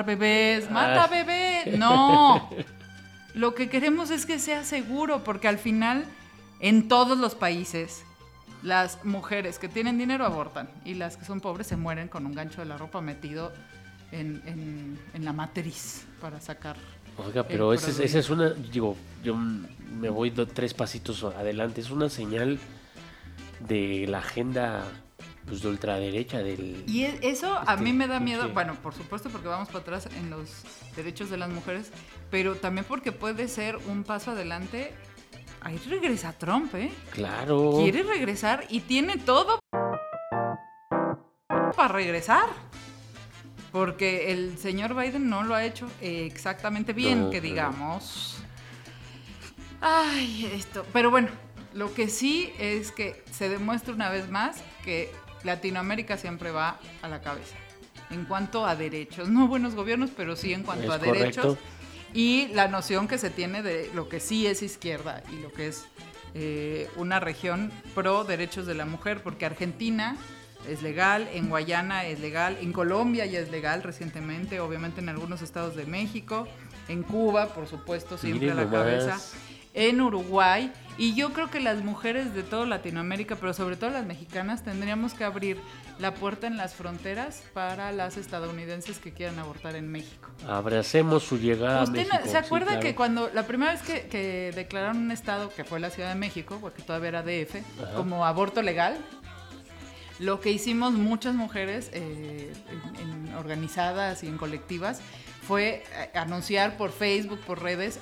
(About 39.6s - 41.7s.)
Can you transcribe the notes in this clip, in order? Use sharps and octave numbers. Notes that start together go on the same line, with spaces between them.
A#2 G3 A#3 D5
D#5
E5
A#2 G3 A#3 A5
E3 G3 C4 D#4
E3 G3 C4 D#4 G#5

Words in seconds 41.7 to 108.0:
para regresar. Porque el señor Biden no lo ha hecho exactamente bien, No, que digamos. Ay, esto. Pero bueno, lo que sí es que se demuestra una vez más que Latinoamérica siempre va a la cabeza. En cuanto a derechos. No buenos gobiernos, pero sí en cuanto Es a derechos. Y la noción que se tiene de lo que sí es izquierda y lo que es eh, una región pro derechos de la mujer, porque Argentina es legal, en Guayana es legal, en Colombia ya es legal recientemente, obviamente en algunos estados de México, en Cuba, por supuesto, siempre Miren a la nomás. cabeza, en Uruguay, y yo creo que las mujeres de toda Latinoamérica, pero sobre todo las mexicanas, tendríamos que abrir la puerta en las fronteras para las estadounidenses que quieran abortar en México. Abracemos su llegada a ¿Usted no- México. se sí, acuerda claro. que cuando la primera vez que, que declararon un estado, que fue la Ciudad de México, porque todavía era DF, Ajá. como aborto legal, Lo que hicimos muchas mujeres eh, en- en organizadas y en colectivas fue eh, anunciar por Facebook, por redes,